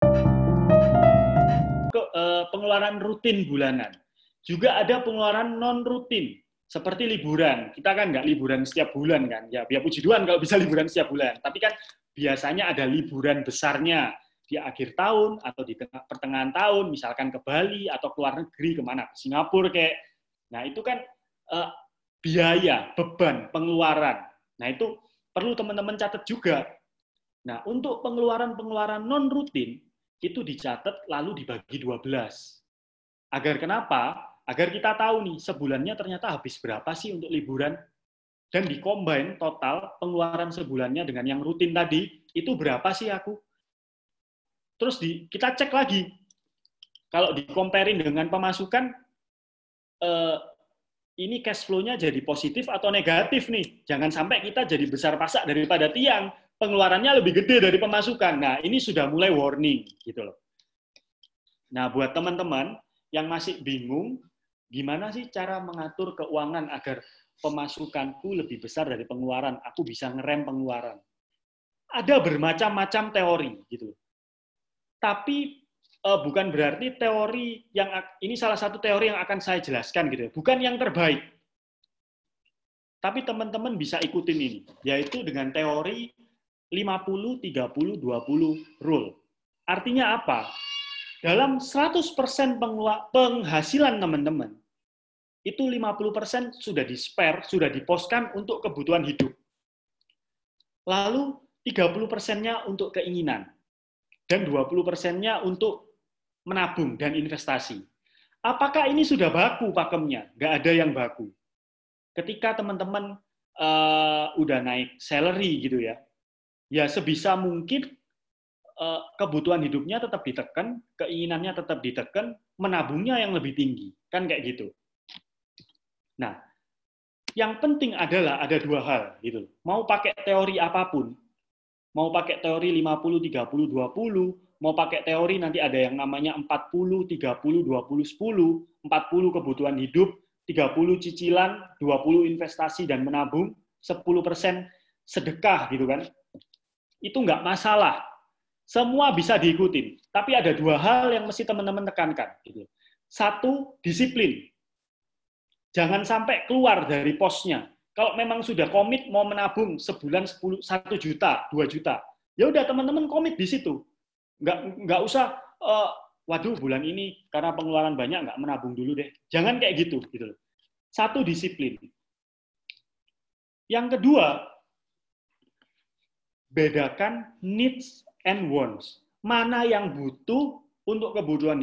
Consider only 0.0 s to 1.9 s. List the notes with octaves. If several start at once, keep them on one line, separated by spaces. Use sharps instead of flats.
C2 D5
C2
F3
C2 D#5
B2 F5
E5
C2
D2 F5
D2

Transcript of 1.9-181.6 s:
ke, uh, pengeluaran rutin bulanan. Juga ada pengeluaran non-rutin, seperti liburan. Kita kan nggak liburan setiap bulan kan. Ya biar puji Tuhan kalau bisa liburan setiap bulan. Tapi kan biasanya ada liburan besarnya di akhir tahun atau di tengah, pertengahan tahun, misalkan ke Bali atau ke luar negeri ke mana, ke Singapura kayak. Nah itu kan uh, biaya, beban, pengeluaran. Nah itu perlu teman-teman catat juga. Nah untuk pengeluaran-pengeluaran non rutin itu dicatat lalu dibagi 12. Agar kenapa? agar kita tahu nih sebulannya ternyata habis berapa sih untuk liburan dan dikombain total pengeluaran sebulannya dengan yang rutin tadi itu berapa sih aku terus di, kita cek lagi kalau dikomparin dengan pemasukan eh, ini cash flow-nya jadi positif atau negatif nih? Jangan sampai kita jadi besar pasak daripada tiang. Pengeluarannya lebih gede dari pemasukan. Nah ini sudah mulai warning gitu loh. Nah buat teman-teman yang masih bingung gimana sih cara mengatur keuangan agar pemasukanku lebih besar dari pengeluaran, aku bisa ngerem pengeluaran. Ada bermacam-macam teori gitu. Tapi bukan berarti teori yang ini salah satu teori yang akan saya jelaskan gitu ya. Bukan yang terbaik. Tapi teman-teman bisa ikutin ini, yaitu dengan teori 50 30 20 rule. Artinya apa? Dalam 100% penghasilan teman-teman, itu 50% sudah di spare, sudah diposkan untuk kebutuhan hidup. Lalu 30 persennya untuk keinginan. Dan 20 persennya untuk menabung dan investasi. Apakah ini sudah baku pakemnya? Nggak ada yang baku. Ketika teman-teman uh, udah naik salary gitu ya, ya sebisa mungkin uh, kebutuhan hidupnya tetap ditekan, keinginannya tetap ditekan, menabungnya yang lebih tinggi. Kan kayak gitu. Nah, yang penting adalah ada dua hal gitu. Mau pakai teori apa pun, mau pakai teori 50 30 20, mau pakai teori nanti ada yang namanya 40 30 20 10, 40 kebutuhan hidup, 30 cicilan, 20 investasi dan menabung, 10% sedekah gitu kan. Itu nggak masalah. Semua bisa diikutin. Tapi ada dua hal yang mesti teman-teman tekankan. Gitu. Satu, disiplin jangan sampai keluar dari posnya. Kalau memang sudah komit mau menabung sebulan 10, 1 juta, 2 juta, ya udah teman-teman komit di situ. Nggak, nggak usah, uh, waduh bulan ini karena pengeluaran banyak nggak menabung dulu deh. Jangan kayak gitu. gitu. Satu disiplin. Yang kedua, bedakan needs and wants. Mana yang butuh untuk kebutuhan